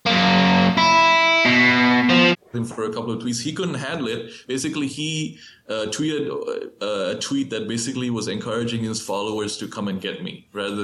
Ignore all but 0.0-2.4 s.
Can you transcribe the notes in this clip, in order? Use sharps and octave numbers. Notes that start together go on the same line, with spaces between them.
F#2 A#3
E4
B2
F3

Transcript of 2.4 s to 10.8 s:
him for a couple of tweets. He couldn't handle it. Basically, he uh, tweeted uh, a tweet that basically was encouraging his followers to come and get me rather